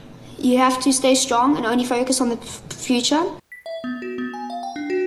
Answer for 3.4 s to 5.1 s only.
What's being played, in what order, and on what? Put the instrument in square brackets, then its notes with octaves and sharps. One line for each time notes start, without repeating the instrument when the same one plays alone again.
[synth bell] B6
E5
B3
F#4
B3
G#5
F5
G5
D4
F#4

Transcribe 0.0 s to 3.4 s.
you have to stay strong and only focus on the f- future